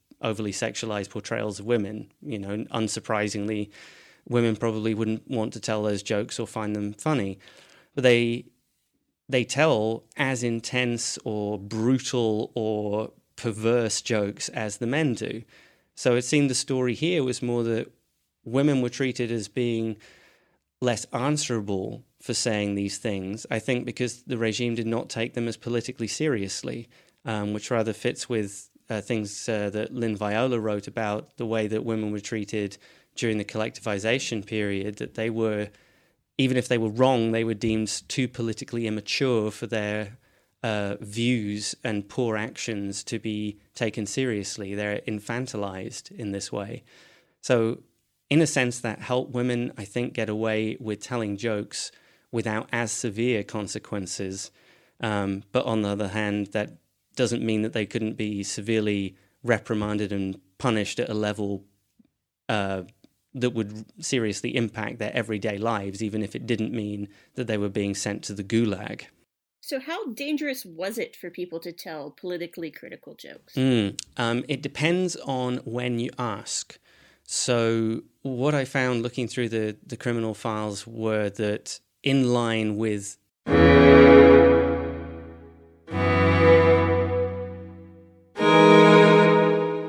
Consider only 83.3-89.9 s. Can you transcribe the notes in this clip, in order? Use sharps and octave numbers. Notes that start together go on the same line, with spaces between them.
E2 C#3 E3
F#2 E3 B3
E3 G#3 D#4 A#4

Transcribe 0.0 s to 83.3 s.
overly sexualized portrayals of women. You know, unsurprisingly, women probably wouldn't want to tell those jokes or find them funny. But they they tell as intense or brutal or perverse jokes as the men do. So it seemed the story here was more that women were treated as being less answerable for saying these things. I think because the regime did not take them as politically seriously, um, which rather fits with uh, things uh, that Lynn Viola wrote about the way that women were treated during the collectivization period, that they were even if they were wrong, they were deemed too politically immature for their uh, views and poor actions to be taken seriously. They're infantilized in this way. So, in a sense, that helped women, I think, get away with telling jokes without as severe consequences. Um, but on the other hand, that doesn't mean that they couldn't be severely reprimanded and punished at a level uh, that would seriously impact their everyday lives, even if it didn't mean that they were being sent to the gulag. So, how dangerous was it for people to tell politically critical jokes? Mm, um, it depends on when you ask. So, what I found looking through the, the criminal files were that, in line with